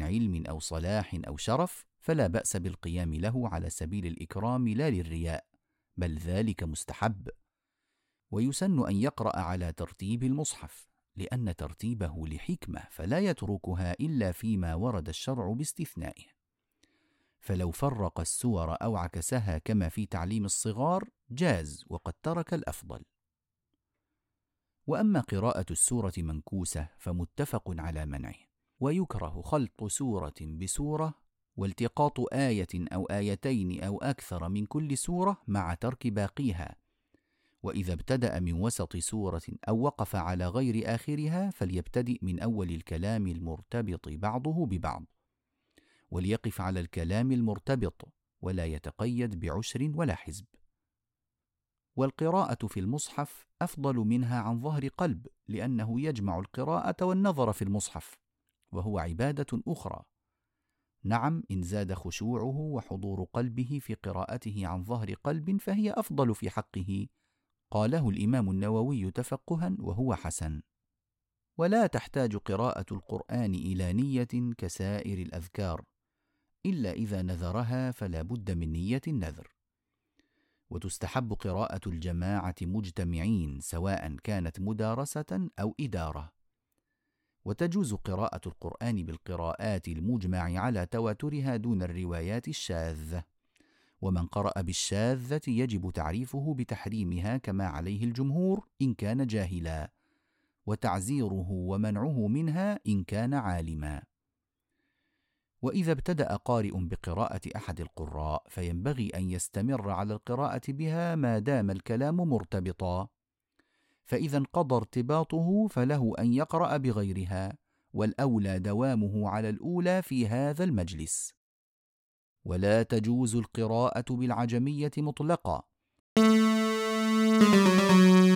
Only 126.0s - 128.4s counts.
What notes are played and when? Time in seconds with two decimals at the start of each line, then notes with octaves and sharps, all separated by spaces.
126.17 A3
127.41 G#3
127.53 G3
127.66 F#3
127.78 G3
127.90 F#3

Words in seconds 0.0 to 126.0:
علم أو صلاح أو شرف فلا بأس بالقيام له على سبيل الإكرام لا للرياء بل ذلك مستحب. ويسن أن يقرأ على ترتيب المصحف لأن ترتيبه لحكمة فلا يتركها إلا فيما ورد الشرع باستثنائه. فلو فرق السور أو عكسها كما في تعليم الصغار جاز وقد ترك الأفضل. وأما قراءة السورة منكوسة فمتفق على منعه ويكره خلط سورة بسورة والتقاط آية أو آيتين أو أكثر من كل سورة مع ترك باقيها. وإذا ابتدأ من وسط سورة أو وقف على غير آخرها فليبتدئ من أول الكلام المرتبط بعضه ببعض. وليقف على الكلام المرتبط ولا يتقيد بعشر ولا حزب. والقراءة في المصحف أفضل منها عن ظهر قلب لأنه يجمع القراءة والنظر في المصحف وهو عبادة أخرى. نعم إن زاد خشوعه وحضور قلبه في قراءته عن ظهر قلب فهي أفضل في حقه قاله الإمام النووي تفقها وهو حسن. ولا تحتاج قراءة القرآن إلى نية كسائر الأذكار إلا إذا نذرها فلا بد من نية النذر. وتستحب قراءة الجماعة مجتمعين سواء كانت مدارسة أو إدارة. وتجوز قراءة القرآن بالقراءات المجمع على تواترها دون الروايات الشاذة. ومن قرأ بالشاذة يجب تعريفه بتحريمها كما عليه الجمهور إن كان جاهلا. وتعزيره ومنعه منها إن كان عالما. وإذا ابتدأ قارئ بقراءة أحد القراء فينبغي أن يستمر على القراءة بها ما دام الكلام مرتبطا. فإذا انقضى ارتباطه فله أن يقرأ بغيرها والأولى دوامه على الأولى في هذا المجلس. ولا تجوز القراءة بالعجمية مطلقا